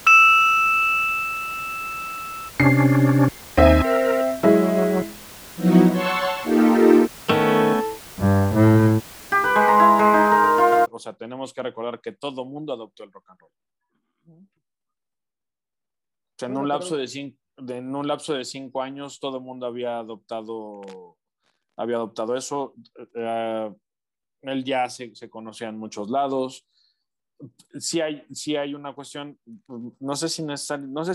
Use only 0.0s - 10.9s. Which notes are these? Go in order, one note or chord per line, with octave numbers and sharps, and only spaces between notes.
E6 E7
C3 C#4 D4 C7
D#2 C4 D#4 E5 G#5
A#4
F#3 G#3 E4
F3 F#3 B3 D#4 E4 F#4
C#5 F#5 A5 C6 C#6 E6
A#3 D#4 F4 G4 A4
D#3 A3 B3 C#4 A4
G2
A2
G4
B4
G#3
A#5
E4
G#3
D#4
A#4
A#4
F4
F5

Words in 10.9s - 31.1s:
o sea, tenemos que recordar que todo mundo adoptó el rock and roll. O sea, en, un lapso de cinco, en un lapso de cinco años todo el mundo había adoptado, había adoptado eso. Eh, el jazz se, se conocía en muchos lados. Sí hay, sí hay una cuestión, no sé, si no sé